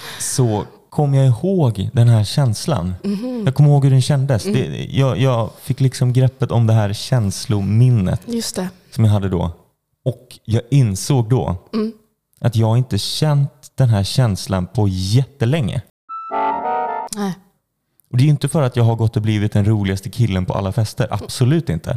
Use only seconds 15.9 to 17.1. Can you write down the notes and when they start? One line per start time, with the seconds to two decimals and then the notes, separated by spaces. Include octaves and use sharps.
16.10 E6
16.32 A3 C#4 G4 A4 E5 F5
16.51 D#2 G3 A#5
16.64 B3 A#4 D#5 F#5
16.87 A4 F5 A5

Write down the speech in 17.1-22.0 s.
Nej. Och det är inte för att jag har gått och blivit den roligaste killen på alla fester. Absolut inte.